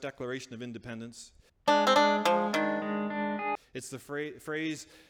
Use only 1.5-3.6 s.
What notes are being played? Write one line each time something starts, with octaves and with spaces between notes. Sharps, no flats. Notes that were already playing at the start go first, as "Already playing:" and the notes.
G#3 D4
C4
G#3 D4
F3 G#3
D#3 D4
G#3
D4
G#4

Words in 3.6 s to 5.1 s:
It's the phrase